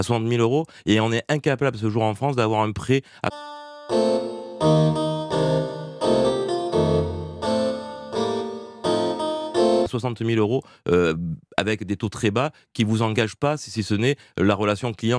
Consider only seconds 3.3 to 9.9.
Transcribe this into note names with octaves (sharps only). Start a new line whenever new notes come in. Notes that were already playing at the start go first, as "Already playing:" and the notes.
Already playing: D4
A#2 A3 C4
D#2 D#3 A#3 D#4
D#4
C2 C3 D#3 D4
C2 A#2 A3 C4 D#4
G4
F4
F2 D#3 A3
A2 A3 C4 D4
A2 G3 A#3
A2 F3 C4 D#4
D#4
A#2 A3 C4 F4